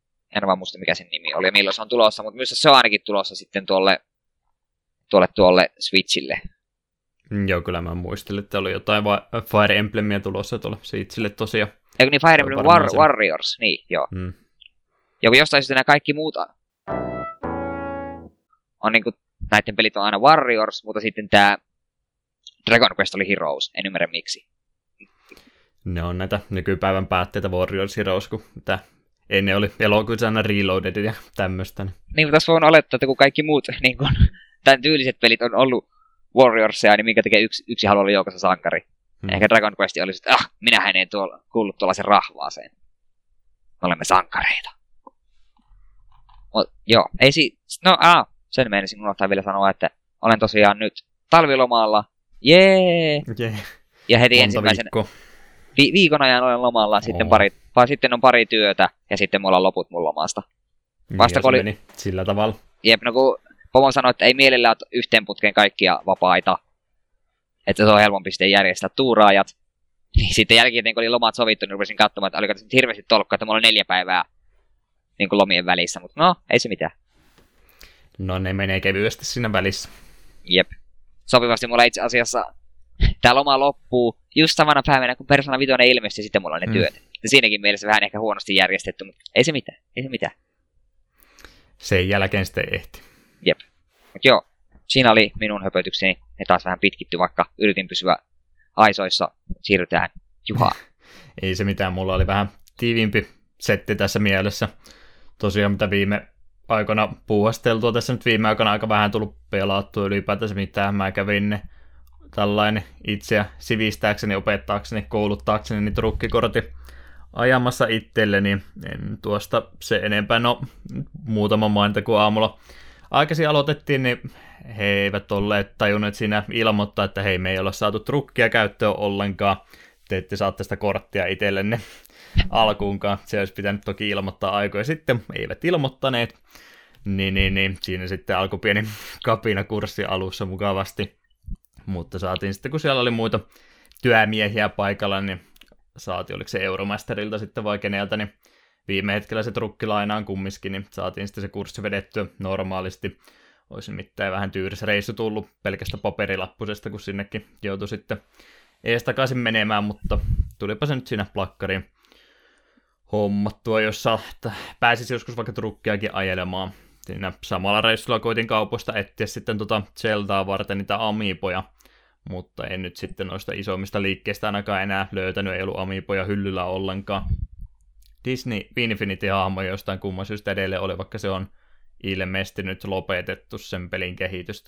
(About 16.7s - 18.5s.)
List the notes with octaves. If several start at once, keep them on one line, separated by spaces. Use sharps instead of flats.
B1 D3 G3 E5
E2 A2 B3 C#4